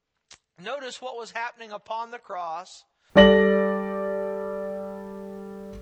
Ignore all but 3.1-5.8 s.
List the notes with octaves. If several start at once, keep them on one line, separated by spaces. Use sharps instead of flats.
G3 A4 D5 A#6 F#7